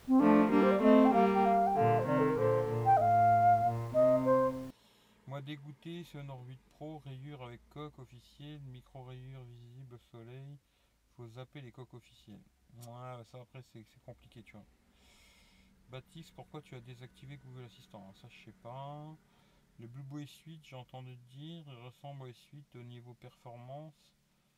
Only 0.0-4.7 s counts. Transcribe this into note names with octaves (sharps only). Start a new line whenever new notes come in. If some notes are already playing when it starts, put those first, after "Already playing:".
C4
F3 A3 D4
G3 A#3 D4
C5
D5
A3 C4 D#5
G5
G3 A#3 F5
G5
F5
G5
A#2 D3 F5
C5
C3 D#3 D5
A4
A#4
A#2 D3 C5
A#2
G5
D#5
A2 F5
A#2
C3 D#5
C5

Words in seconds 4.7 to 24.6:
Moi dégoûté, c'est Honor 8 Pro, rayure avec coque officielle, micro rayure visible au soleil. Faut zapper les coques officielles. Ouais, ça après c'est compliqué, tu vois. Baptiste, pourquoi tu as désactivé Google Assistant? Ça, je sais pas. Le Blue Boy Suite, j'ai entendu dire, il ressemble à Suite au niveau performance.